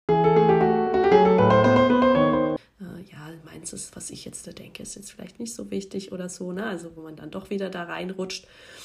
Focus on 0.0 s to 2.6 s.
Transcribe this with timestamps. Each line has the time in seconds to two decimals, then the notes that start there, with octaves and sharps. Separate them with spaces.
0.09 E3 G#4
0.24 A4
0.35 A3 G#4
0.49 G4
0.60 A3 F#4
0.86 A3
0.94 F#4
1.04 G4
1.11 F#3 G#4
1.25 A4
1.38 A2 B4
1.50 C5
1.64 B3 C5
1.76 C5
1.90 B3 B4
2.02 C5
2.15 D#3 C#5
2.33 C5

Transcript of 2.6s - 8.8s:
äh, ja, meins ist, was ich jetzt da denke, ist jetzt vielleicht nicht so wichtig oder so, ne? Also wo man dann doch wieder da reinrutscht.